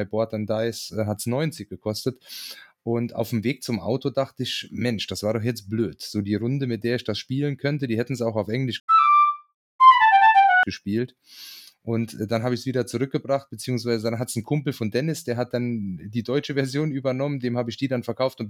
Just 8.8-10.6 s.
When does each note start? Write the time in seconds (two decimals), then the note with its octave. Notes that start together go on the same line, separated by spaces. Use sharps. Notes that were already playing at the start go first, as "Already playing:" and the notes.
8.88 E6
8.98 D6
9.80 C6
9.89 B5
9.99 A5
10.11 G5
10.20 A5
10.34 G5
10.47 F#5